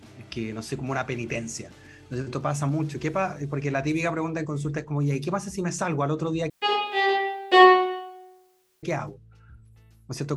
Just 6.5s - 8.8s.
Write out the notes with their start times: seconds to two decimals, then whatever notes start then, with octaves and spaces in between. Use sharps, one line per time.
6.62 G#4
6.93 G4
7.52 F#4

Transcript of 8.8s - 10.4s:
¿Qué hago? ¿No es cierto?